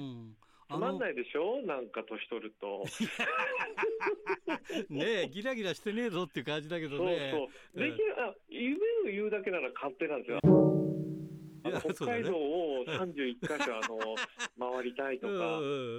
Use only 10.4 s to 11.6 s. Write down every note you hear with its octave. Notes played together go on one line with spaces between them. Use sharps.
D3 D#3 F#3 G3